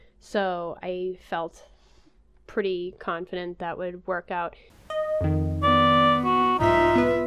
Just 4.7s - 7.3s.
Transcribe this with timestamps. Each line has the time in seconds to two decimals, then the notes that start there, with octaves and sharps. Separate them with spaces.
4.90 D#5
5.21 F2 D#3
5.63 B3 D5
6.25 F#4
6.59 B1 G#2 D#4 F4 E5 B6
6.95 B3 B4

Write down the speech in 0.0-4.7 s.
so I felt pretty confident that would work out.